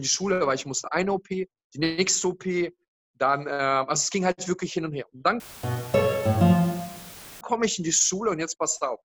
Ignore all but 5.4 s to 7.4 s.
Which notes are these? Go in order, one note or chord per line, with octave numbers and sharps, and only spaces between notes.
B2
B2 A4 C#5
A2
F3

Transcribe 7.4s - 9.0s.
komme ich in die Schule und jetzt passt auf,